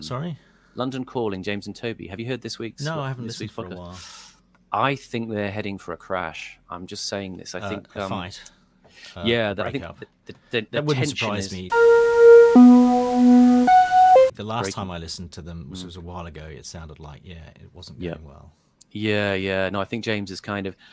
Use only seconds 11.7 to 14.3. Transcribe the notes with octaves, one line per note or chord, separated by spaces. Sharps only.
A#4
B3
F#5
C5